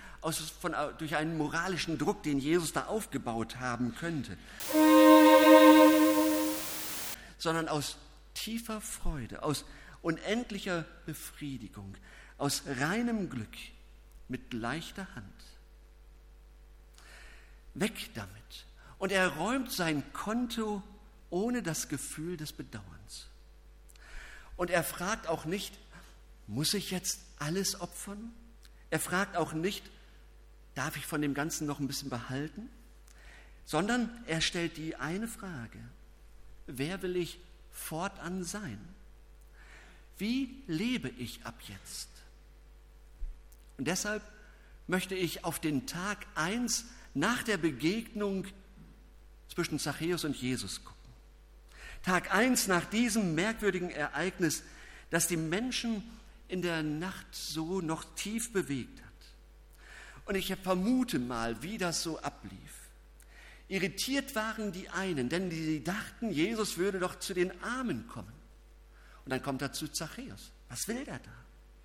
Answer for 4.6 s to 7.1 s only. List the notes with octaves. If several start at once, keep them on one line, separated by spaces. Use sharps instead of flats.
D#4 C5